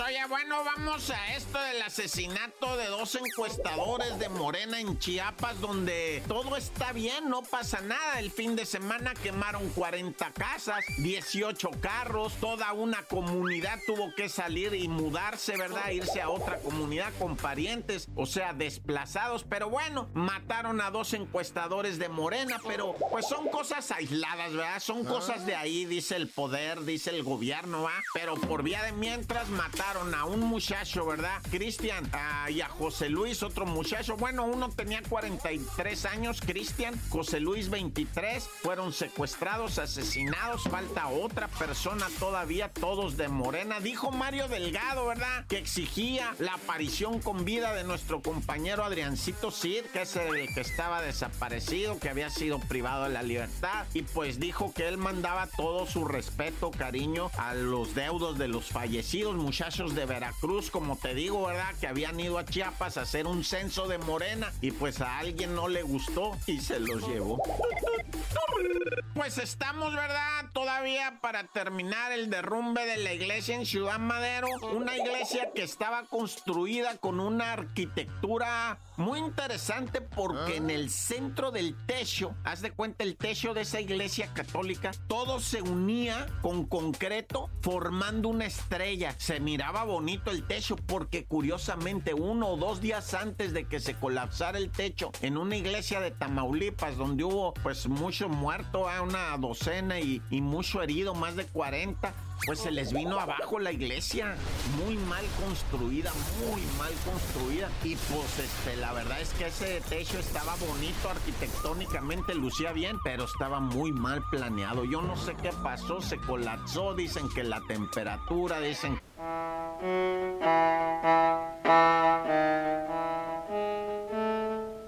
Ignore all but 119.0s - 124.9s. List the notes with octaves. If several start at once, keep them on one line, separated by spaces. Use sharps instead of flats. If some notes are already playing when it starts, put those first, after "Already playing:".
E3
F#3
E3
E3
E3
D#3
E3
G#3
A3